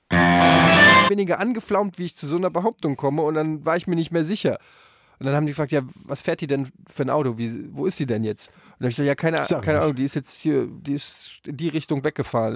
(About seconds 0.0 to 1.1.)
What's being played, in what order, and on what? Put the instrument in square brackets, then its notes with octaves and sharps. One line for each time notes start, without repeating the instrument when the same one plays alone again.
[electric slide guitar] F2
E3
G2 E5
D5
C5